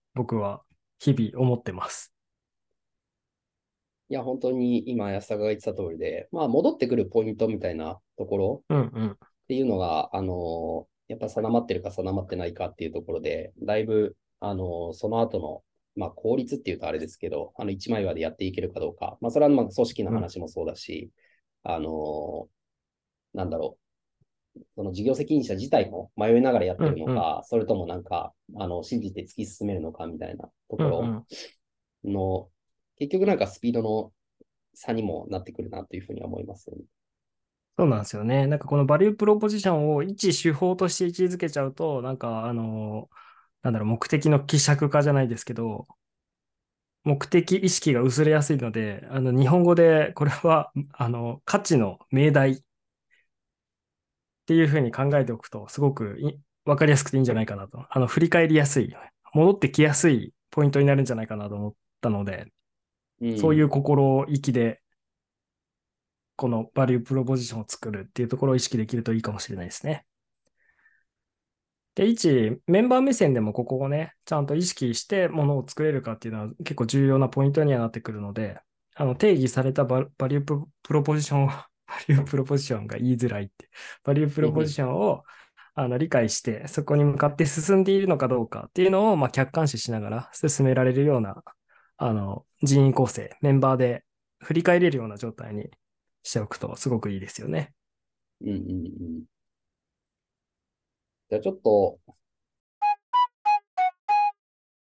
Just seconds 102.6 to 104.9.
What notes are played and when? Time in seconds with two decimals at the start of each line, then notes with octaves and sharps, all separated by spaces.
102.82 G#5
103.14 B5
103.46 G#5
103.78 F#5
104.09 G#5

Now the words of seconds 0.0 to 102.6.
僕は日々思ってます。いや、本当に今安田が言ってた通りで、まあ、戻ってくるポイントみたいなところうんうん。っていうのが、あの、やっぱ定まってるか定まってないかっていうところで、だいぶ、あの、その後の、まあ、効率っていうとあれですけど、あの、一枚岩でやっていけるかどうか。まあ、それはまあ、組織の話もそうだし、あの、なんだろう。その事業責任者自体も迷いながらやってるのか、それともなんか、あの、信じて突き進めるのかみたいなとこうんうろん。の、結局なんかスピードの差にもなってくるなというふうに思いますね。そうなんですよね。なんかこのバリュープロポジションを一手法として位置づけちゃうと、なんかあの、なんだろう、目的の希釈化じゃないですけど、目的意識が薄れやすいので、あの、日本語でこれは、あの、価値の命題っていうふうに考えておくと、すごくわかりやすくていいんじゃないかなと。あの、振り返りやすい、戻ってきやすいポイントになるんじゃないかなと思ったので、そういう心意気で、このバリュープロポジションを作るっていうところを意識できるといいかもしれないですね。で、一、メンバー目線でもここをね、ちゃんと意識してものを作れるかっていうのは結構重要なポイントにはなってくるので、あの、定義された value p proposition を、value proposition が言いづらいって、value proposition を、あの、理解して、そこに向かって進んでいるのかどうかっていうのを、まあ、客観視しながら進められるような、あの、人員構成、メンバーで振り返れるような状態にしておくとすごくいいですよね。うんうんうん。じゃあちょっと、